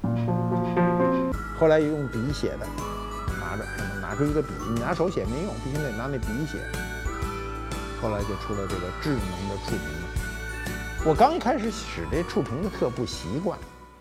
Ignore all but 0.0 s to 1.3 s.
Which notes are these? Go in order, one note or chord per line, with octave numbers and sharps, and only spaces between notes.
A#2
F3
F3
F3
C4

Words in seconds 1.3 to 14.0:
后来用笔写的，拿着什么拿出一个笔，你拿手写没用，必须得拿那笔写。后来就出了这个智能的触屏。我刚一开始使这触屏的特不习惯，